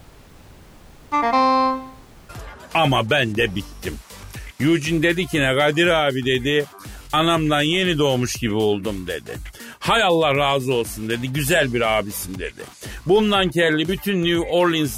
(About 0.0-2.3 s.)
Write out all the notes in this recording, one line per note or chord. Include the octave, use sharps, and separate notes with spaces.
D4
A#3
C4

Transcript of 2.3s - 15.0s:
ama ben de bittim. Eugene dedi ki ne Kadir abi dedi anamdan yeni doğmuş gibi oldum dedi. Hay Allah razı olsun dedi güzel bir abisin dedi. Bundan kelli bütün New Orleans